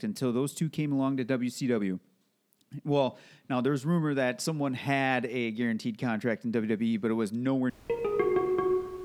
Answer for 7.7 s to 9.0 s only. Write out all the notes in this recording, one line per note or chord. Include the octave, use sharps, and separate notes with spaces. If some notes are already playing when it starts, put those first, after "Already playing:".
A#4
G#4
F#4
F#4
F#4